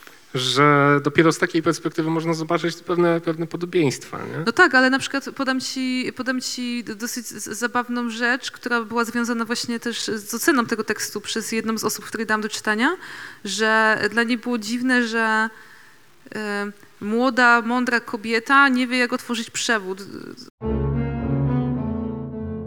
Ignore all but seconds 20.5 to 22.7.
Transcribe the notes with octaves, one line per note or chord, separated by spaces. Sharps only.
C#2 C#3 A3
A#3
D2 C#3
B3
E2 C#3 A3
F2 C#3 A3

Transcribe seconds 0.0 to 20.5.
że dopiero z takiej perspektywy można zobaczyć pewne, pewne podobieństwa. Nie? No tak, ale na przykład podam ci, podam ci dosyć zabawną rzecz, która była związana właśnie też z oceną tego tekstu przez jedną z osób, której dałam do czytania, że dla niej było dziwne, że e, młoda, mądra kobieta nie wie, jak otworzyć przewód